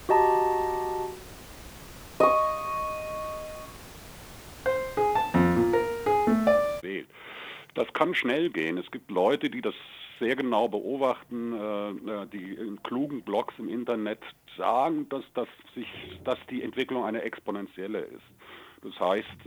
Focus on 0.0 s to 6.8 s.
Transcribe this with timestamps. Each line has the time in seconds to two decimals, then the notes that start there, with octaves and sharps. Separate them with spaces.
0.09 F#4 G4 D#5 A5 A#5
2.20 D#5 C#6
4.66 C5
4.97 G#4
5.15 A5
5.34 F2
5.56 A#2
5.73 A#4
6.06 G#4
6.27 A3
6.47 D5